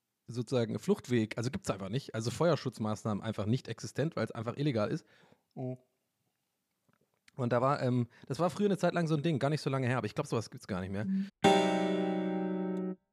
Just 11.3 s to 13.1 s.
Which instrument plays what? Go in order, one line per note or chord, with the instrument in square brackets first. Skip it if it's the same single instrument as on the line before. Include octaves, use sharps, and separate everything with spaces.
[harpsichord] C3 G3 [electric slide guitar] F#3 D#4 G4